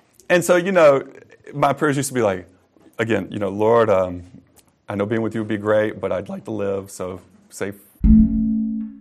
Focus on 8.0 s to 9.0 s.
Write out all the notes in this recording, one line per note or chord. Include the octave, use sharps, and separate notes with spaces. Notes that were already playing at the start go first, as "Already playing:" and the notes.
A3 C#4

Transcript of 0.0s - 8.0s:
and so, you know, my prayers used to be like, again, you know, Lord, um, I know being with you would be great, but I'd like to live, so safe,